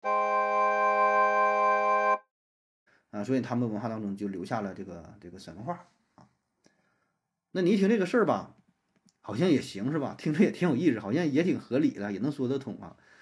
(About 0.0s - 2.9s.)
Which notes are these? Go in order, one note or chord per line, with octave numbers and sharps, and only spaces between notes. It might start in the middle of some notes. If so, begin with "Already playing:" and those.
G#3 C5 G5